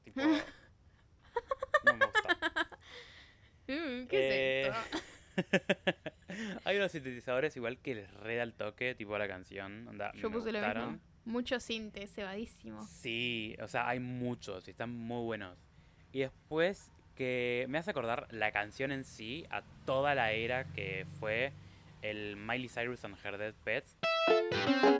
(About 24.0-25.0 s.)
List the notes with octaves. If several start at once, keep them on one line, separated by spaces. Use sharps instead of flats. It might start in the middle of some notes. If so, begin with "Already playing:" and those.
E5
F4 A4
G4 B4
C4 C#4
B3 C#4 G#4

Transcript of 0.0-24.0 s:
Tipo, no me gusta. Mm, ¿Qué Eh, es esto? Hay unos sintetizadores igual que les reda el toque, tipo la canción. Onda, Yo me puse lo gustaron. mismo. Mucho cinte, cebadísimo. Sí, o sea, hay muchos y están muy buenos. Y después que me hace acordar la canción en sí a toda la era que fue el Miley Cyrus and Her Dead Pets.